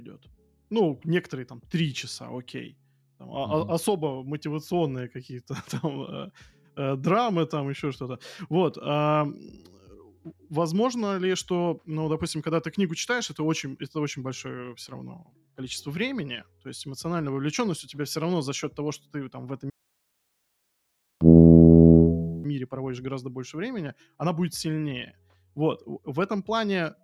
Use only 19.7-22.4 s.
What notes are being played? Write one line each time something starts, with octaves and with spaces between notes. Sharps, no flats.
E2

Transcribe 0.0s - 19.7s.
идет, ну некоторые там три часа, окей, там, mm-hmm. а, особо мотивационные какие-то там э, э, драмы, там еще что-то, вот. Э, возможно ли, что, ну, допустим, когда ты книгу читаешь, это очень, это очень большое все равно количество времени, то есть эмоциональная вовлеченность у тебя все равно за счет того, что ты там в этом